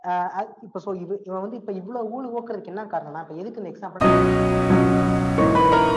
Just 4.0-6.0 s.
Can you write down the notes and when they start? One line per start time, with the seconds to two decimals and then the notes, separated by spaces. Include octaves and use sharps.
4.01 C#2 B2 F#3 C#4 D#5 D#6
4.69 C#2 B2 F#3 C#4
5.38 G#2 E3 A#3 D#4 C#5 C#6
5.55 B4 B5
5.72 A#4 A#5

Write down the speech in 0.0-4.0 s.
இப்ப சோ இவ இவன் வந்து இப்ப இவ்வளவு ஊழு ஓக்குறதுக்கு என்ன காரணம்னா இப்ப எதுக்கு இந்த எக்ஸாம்பிள்